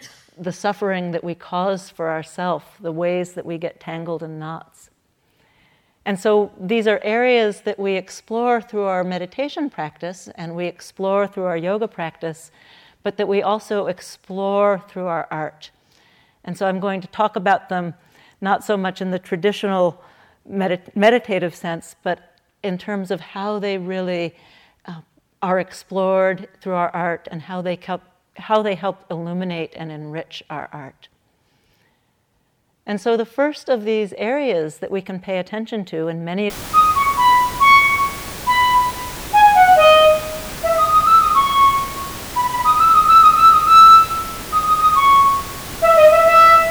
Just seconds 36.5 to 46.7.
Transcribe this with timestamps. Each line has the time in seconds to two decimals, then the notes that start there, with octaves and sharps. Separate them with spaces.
36.74 D#6
36.95 C#6
37.17 B5
37.60 C#6
38.47 B5
39.33 G#5
39.55 F#5
39.76 D#5
40.63 E5
40.78 D#6
40.92 D#6
41.06 E6
41.21 D#6
41.35 C#6
42.36 B5
42.50 B5
42.65 D#6
42.79 E6
42.93 D#6
43.08 E6
43.22 D#6
43.36 E6
43.51 D#6
43.66 E6
44.52 D#6
44.67 D#6
44.81 D#6
44.96 C#6
45.82 E5
45.96 D#5
46.11 E5
46.25 E5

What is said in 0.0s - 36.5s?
the suffering that we cause for ourselves, the ways that we get tangled in knots. And so these are areas that we explore through our meditation practice and we explore through our yoga practice, but that we also explore through our art. And so I'm going to talk about them not so much in the traditional medit- meditative sense, but in terms of how they really uh, are explored through our art and how they, help, how they help illuminate and enrich our art. And so, the first of these areas that we can pay attention to, and many